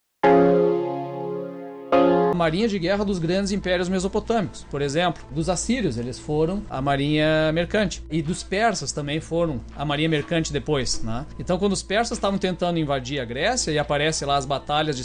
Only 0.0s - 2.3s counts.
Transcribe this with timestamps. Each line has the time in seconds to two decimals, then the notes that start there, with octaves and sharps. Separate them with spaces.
0.23 C#3 F3 C#4 F4 G#4
1.92 F3 C#4 F4 G#4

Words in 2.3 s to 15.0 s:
marinha de guerra dos grandes impérios mesopotâmicos. Por exemplo, dos assírios, eles foram a marinha mercante e dos persas também foram a marinha mercante depois, né? Então, quando os persas estavam tentando invadir a Grécia e aparece lá as batalhas de